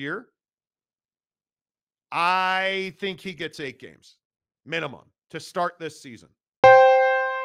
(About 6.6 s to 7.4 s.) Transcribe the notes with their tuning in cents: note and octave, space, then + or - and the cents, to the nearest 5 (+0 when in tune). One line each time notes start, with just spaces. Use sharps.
C5 +0 G5 -5